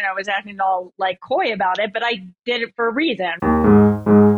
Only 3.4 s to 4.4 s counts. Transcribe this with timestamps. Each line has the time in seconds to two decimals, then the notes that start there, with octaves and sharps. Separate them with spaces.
3.42 D#2 D#3
3.64 G#2 G#3
4.06 G#2 G#3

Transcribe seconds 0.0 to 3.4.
I was acting all like coy about it, but I did it for a reason,